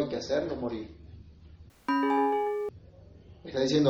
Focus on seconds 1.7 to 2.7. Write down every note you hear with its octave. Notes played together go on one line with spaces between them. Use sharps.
C#4 B5
G#4
G#5
G#4
G#4
G#4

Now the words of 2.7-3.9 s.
Está diciendo,